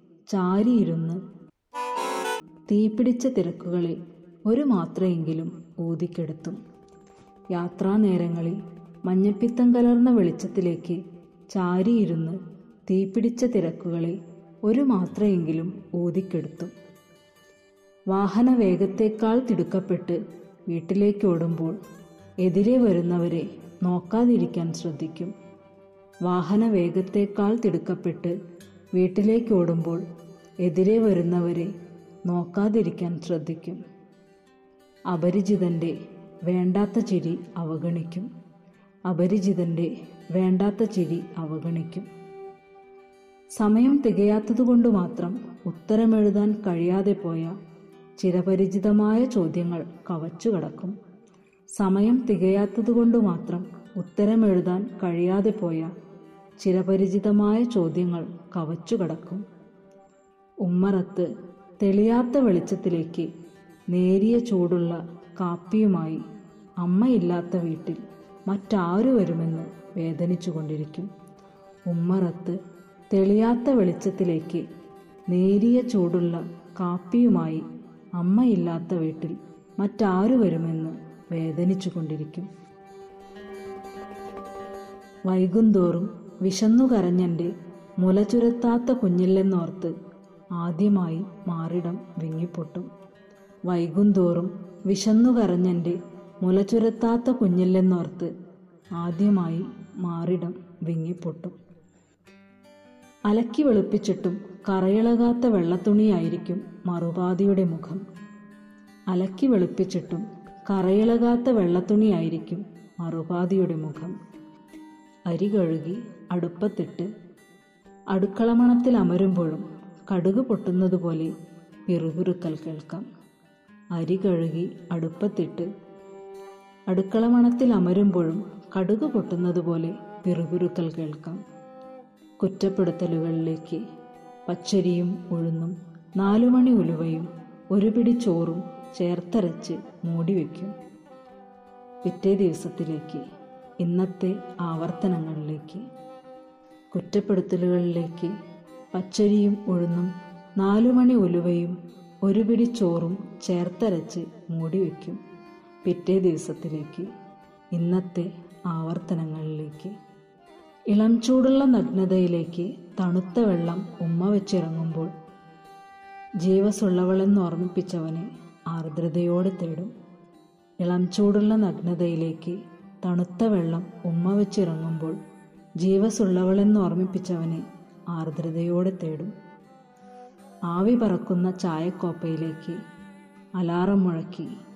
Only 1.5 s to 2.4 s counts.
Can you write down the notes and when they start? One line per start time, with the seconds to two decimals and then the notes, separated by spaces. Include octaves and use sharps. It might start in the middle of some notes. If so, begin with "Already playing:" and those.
1.74 B3 D4 B4
1.96 A3 C4 C#4 F#4 A#5
2.24 A4 B4 F#5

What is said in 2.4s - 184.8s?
തീപിടിച്ച തിരക്കുകളെ ഒരു മാത്രയെങ്കിലും ഊതിക്കെടുത്തും. യാത്രാ നേരങ്ങളിൽ മഞ്ഞപ്പിത്തം കലർന്ന വെളിച്ചത്തിലേക്ക് ചാരിയിരുന്ന് തീപിടിച്ച തിരക്കുകളെ ഒരു മാത്രയെങ്കിലും ഊതിക്കെടുത്തും. വാഹന വേഗത്തേക്കാൾ തിടുക്കപ്പെട്ട് വീട്ടിലേക്ക് ഓടുമ്പോൾ എതിരെ വരുന്നവരെ നോക്കാതിരിക്കാൻ ശ്രദ്ധിക്കും. വാഹന വേഗത്തേക്കാൾ തിടുക്കപ്പെട്ട് വീട്ടിലേക്ക് ഓടുമ്പോൾ എതിരെ വരുന്നവരെ നോക്കാതിരിക്കാൻ ശ്രദ്ധിക്കും. അപരിചിതന്റെ വേണ്ടാത്ത ചിരി അവഗണിക്കും. അപരിചിതന്റെ വേണ്ടാത്ത ചിരി അവഗണിക്കും. സമയം തികയാത്തതുകൊണ്ട് മാത്രം ഉത്തരമെഴുതാൻ കഴിയാതെ പോയ ചിരപരിചിതമായ ചോദ്യങ്ങൾ കവച്ചു കടക്കും സമയം തികയാത്തതുകൊണ്ട് മാത്രം ഉത്തരമെഴുതാൻ കഴിയാതെ പോയ ചിരപരിചിതമായ ചോദ്യങ്ങൾ കവച്ചു കടക്കും ഉമ്മറത്ത് തെളിയാത്ത വെളിച്ചത്തിലേക്ക് നേരിയ ചൂടുള്ള കാപ്പിയുമായി അമ്മയില്ലാത്ത വീട്ടിൽ മറ്റാരു വരുമെന്ന് വേദനിച്ചുകൊണ്ടിരിക്കും. ഉമ്മറത്ത് തെളിയാത്ത വെളിച്ചത്തിലേക്ക് നേരിയ ചൂടുള്ള കാപ്പിയുമായി അമ്മയില്ലാത്ത വീട്ടിൽ മറ്റാരു വരുമെന്ന് വേദനിച്ചുകൊണ്ടിരിക്കും. വൈകുന്തോറും വിശന്നു മുല ചുരത്താത്ത കുഞ്ഞില്ലെന്നോർത്ത് ആദ്യമായി മാറിടം വിങ്ങിപ്പൊട്ടും. വൈകുന്തോറും വിശന്നു മുല ചുരത്താത്ത കുഞ്ഞില്ലെന്നോർത്ത് ആദ്യമായി മാറിടം വിങ്ങിപ്പൊട്ടും. അലക്കി വെളുപ്പിച്ചിട്ടും കറയിളകാത്ത വെള്ളത്തുണിയായിരിക്കും മറുപാതിയുടെ മുഖം. അലക്കി വെളുപ്പിച്ചിട്ടും കറയിളകാത്ത വെള്ളത്തുണിയായിരിക്കും മറുപാതിയുടെ മുഖം. അരി കഴുകി അടുപ്പത്തിട്ട് അടുക്കളമണത്തിൽ അമരുമ്പോഴും കടുക് പൊട്ടുന്നതുപോലെ പിറുപിറുക്കൽ കേൾക്കാം. അരി കഴുകി അടുപ്പത്തിട്ട് അടുക്കളമണത്തിൽ അമരുമ്പോഴും കടുക് പൊട്ടുന്നതുപോലെ പിറുപിറുക്കൽ കേൾക്കാം. കുറ്റപ്പെടുത്തലുകളിലേക്ക് പച്ചരിയും ഉഴുന്നും നാലുമണി ഉലുവയും ഒരു പിടി ചോറും ചേർത്തരച്ച് മൂടി വയ്ക്കും പിറ്റേ ദിവസത്തിലേക്ക് ഇന്നത്തെ ആവർത്തനങ്ങളിലേക്ക് കുറ്റപ്പെടുത്തലുകളിലേക്ക് പച്ചരിയും ഉഴുന്നും നാലുമണി ഉലുവയും ഒരു പിടി ചോറും ചേർത്തരച്ച് മൂടി വയ്ക്കും പിറ്റേ ദിവസത്തിലേക്ക് ഇന്നത്തെ ആവർത്തനങ്ങളിലേക്ക് ഇളം ചൂടുള്ള നഗ്നതയിലേക്ക് തണുത്ത വെള്ളം ഉമ്മ വെച്ചിറങ്ങുമ്പോൾ ജീവസുള്ളവളെന്ന് ഓർമ്മിപ്പിച്ചവനെ ആർദ്രതയോടെ തേടും. ഇളം ചൂടുള്ള നഗ്നതയിലേക്ക് തണുത്ത വെള്ളം ഉമ്മ വെച്ചിറങ്ങുമ്പോൾ ജീവസുള്ളവളെന്ന് ഓർമ്മിപ്പിച്ചവനെ ആർദ്രതയോടെ തേടും. ആവി പറക്കുന്ന ചായക്കോപ്പയിലേക്ക് അലാറം മുഴക്കി